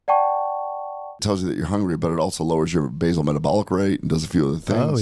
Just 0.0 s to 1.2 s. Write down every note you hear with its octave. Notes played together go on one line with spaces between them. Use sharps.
D5 F#5 G5 A5 C#6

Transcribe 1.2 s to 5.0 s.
tells you that you're hungry, but it also lowers your basal metabolic rate and does a few other things.